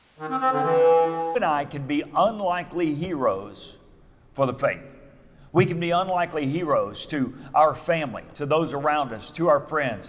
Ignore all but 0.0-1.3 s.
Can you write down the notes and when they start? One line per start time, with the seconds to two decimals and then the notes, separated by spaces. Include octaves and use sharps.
0.18 D#3
0.29 C4
0.40 C4
0.51 D3
0.62 E3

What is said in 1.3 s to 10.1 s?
and I can be unlikely heroes for the faith. We can be unlikely heroes to our family, to those around us, to our friends,